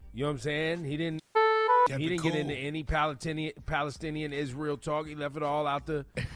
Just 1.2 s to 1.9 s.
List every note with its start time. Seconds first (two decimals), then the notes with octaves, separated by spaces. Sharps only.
1.35 A4
1.68 B4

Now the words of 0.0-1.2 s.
You know what I'm saying? He didn't.